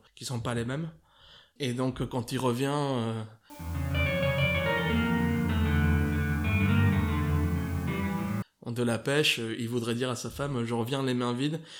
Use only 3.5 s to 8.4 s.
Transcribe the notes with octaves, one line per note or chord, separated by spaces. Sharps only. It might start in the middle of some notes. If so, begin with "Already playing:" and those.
Already playing: D4
E2
C#3
E2 D5
F2 C#5
C#3 C#5
F2 D5
E3 C#5
E3 A#4
A4
E2 A#3
F2
D3
F2
E2 A3
D3
E2
E2
D3
E2
G2 A3
D3
A#3
G2
E2 A3
D3
E2
F2
C#3
F2
E3 G3
E3
A2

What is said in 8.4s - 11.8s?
de la pêche, euh, il voudrait dire à sa femme je reviens les mains vides,